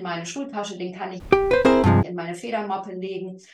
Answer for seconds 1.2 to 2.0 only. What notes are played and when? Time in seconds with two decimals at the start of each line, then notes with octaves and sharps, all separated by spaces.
1.32 G4
1.51 B4 C5
1.65 C4 E4 G#4 A#4 C5
1.84 G2 C3 F3 G#3